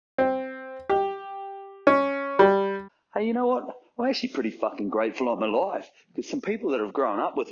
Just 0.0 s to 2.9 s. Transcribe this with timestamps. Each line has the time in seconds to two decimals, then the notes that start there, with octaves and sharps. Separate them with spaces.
0.18 C4
0.89 G4
1.87 C#4
2.39 G3